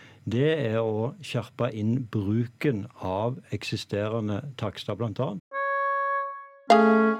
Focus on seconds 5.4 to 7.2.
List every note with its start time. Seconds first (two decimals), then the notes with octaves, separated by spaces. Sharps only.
5.54 C#5
6.70 A3 C#4 G#4 F5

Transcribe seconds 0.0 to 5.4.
det er å skjerpe inn bruken av eksisterende takster, bl.a.